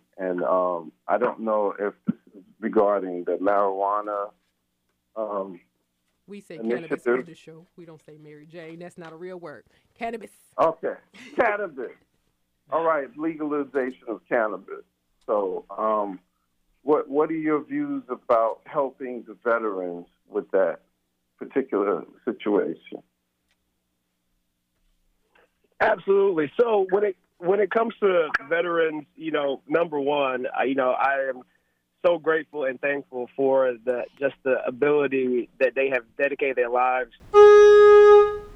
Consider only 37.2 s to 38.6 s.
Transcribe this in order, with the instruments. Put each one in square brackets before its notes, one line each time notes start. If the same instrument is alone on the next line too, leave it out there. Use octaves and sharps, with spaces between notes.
[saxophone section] G#4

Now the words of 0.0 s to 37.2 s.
And um, I don't know if this is regarding the marijuana. We say Initiative. cannabis on the show. We don't say Mary Jane. That's not a real word. Cannabis. Okay, cannabis. All right, legalization of cannabis. So, um, what what are your views about helping the veterans with that particular situation? Absolutely. So when it when it comes to veterans, you know, number one, you know, I am so grateful and thankful for the just the ability that they have dedicated their lives